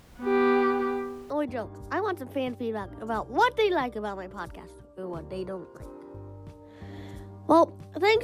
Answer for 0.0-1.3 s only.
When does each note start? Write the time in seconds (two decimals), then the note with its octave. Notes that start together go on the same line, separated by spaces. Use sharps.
0.20 B3 G4